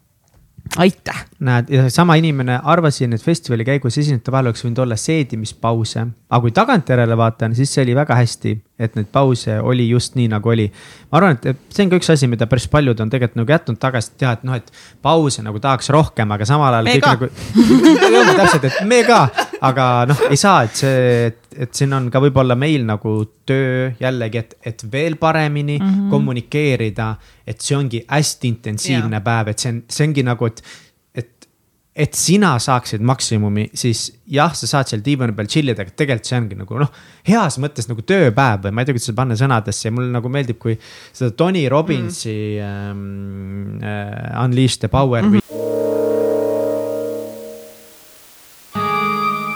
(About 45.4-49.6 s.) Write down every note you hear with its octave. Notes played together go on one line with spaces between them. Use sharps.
A2 D4 A4 A#4 C#5 D#5
D#3 G#3 A3 D6 D#6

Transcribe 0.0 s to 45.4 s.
aitäh. näed, ja sama inimene arvasin, et festivali käigus esinejate vahel oleks võinud olla seedimispause, aga kui tagantjärele vaatan, siis see oli väga hästi, et neid pause oli just nii, nagu oli. ma arvan, et see on ka üks asi, mida päris paljud on tegelikult nagu jätnud tagasi, et jah, et noh, et pause nagu tahaks rohkem, aga samal ajal Me ka. nagu. täpselt, et me ka, aga noh, ei saa, et see, et siin on ka võib-olla meil nagu töö jällegi, et, et veel paremini mm -hmm. kommunikeerida. et see ongi hästi intensiivne Jaa. päev, et see on, see ongi nagu, et, et, et sina saaksid maksimumi, siis jah, sa saad seal diivani peal chill ida, aga tegelikult see ongi nagu noh, heas mõttes nagu tööpäev või ma ei tea, kuidas seda panna sõnadesse ja mulle nagu meeldib, kui seda Tony Robbinsi mm. ähm, äh, Unleash the power mm -hmm.